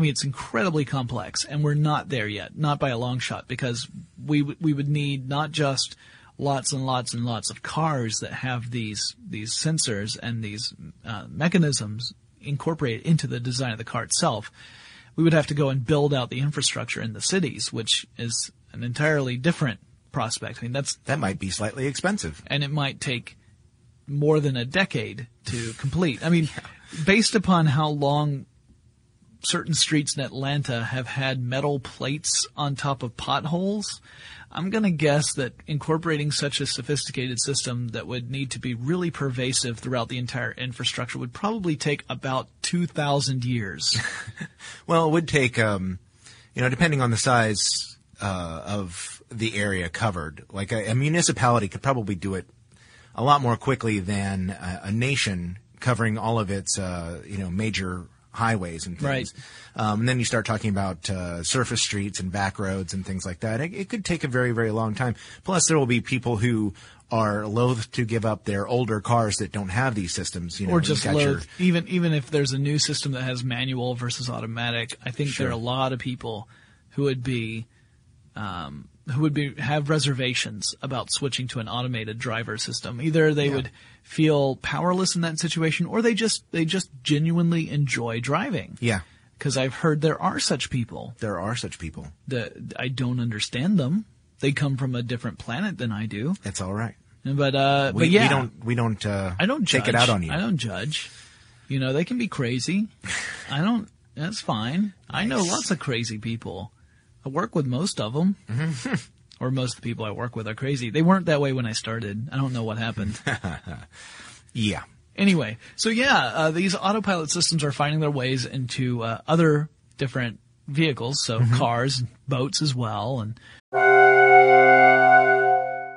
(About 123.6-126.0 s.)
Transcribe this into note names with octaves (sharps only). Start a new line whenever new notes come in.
C3 F5 F#5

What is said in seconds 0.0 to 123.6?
I mean, it's incredibly complex, and we're not there yet, not by a long shot, because we w- we would need not just lots and lots and lots of cars that have these these sensors and these uh, mechanisms incorporated into the design of the car itself. We would have to go and build out the infrastructure in the cities, which is an entirely different prospect. I mean, that's that might be slightly expensive. and it might take more than a decade to complete. I mean, based upon how long certain streets in Atlanta have had metal plates on top of potholes, I'm going to guess that incorporating such a sophisticated system that would need to be really pervasive throughout the entire infrastructure would probably take about 2,000 years. Well, it would take, um, you know, depending on the size uh, of the area covered. Like a, a municipality could probably do it a lot more quickly than a, a nation covering all of its, uh, you know, major highways and things. Right. Um, and then you start talking about uh, surface streets and back roads and things like that. It, it could take a very, very long time. Plus, there will be people who are loath to give up their older cars that don't have these systems. You know, or just got your- Even even if there's a new system that has manual versus automatic, I think there are a lot of people who would be um, who would be have reservations about switching to an automated driver system. Either they Yeah. would feel powerless in that situation, or they just they just genuinely enjoy driving. yeah, Because I've heard there are such people there are such people. that I don't understand them. They come from a different planet than I do. It's all right. But uh, We, but yeah, we don't we don't uh, I don't take judge. it out on you. I don't judge. You know, they can be crazy. I don't. That's fine. I know lots of crazy people. I work with most of them. or most of the people I work with are crazy. They weren't that way when I started. I don't know what happened. Yeah. anyway, so yeah, uh, these autopilot systems are finding their ways into uh, other different vehicles, so cars, boats as well, and